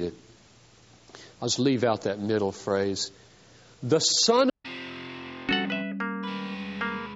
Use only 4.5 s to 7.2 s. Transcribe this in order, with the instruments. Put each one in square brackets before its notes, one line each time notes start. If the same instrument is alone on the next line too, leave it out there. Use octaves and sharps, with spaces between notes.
[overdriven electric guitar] C3 F3
[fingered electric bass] G3 C#4 [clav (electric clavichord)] F#4 A4 F#5
[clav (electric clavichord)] B4 E5
A#3
[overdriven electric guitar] G#3 B4
[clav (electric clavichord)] A#3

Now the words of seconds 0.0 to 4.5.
it. I'll just leave out that middle phrase. The Son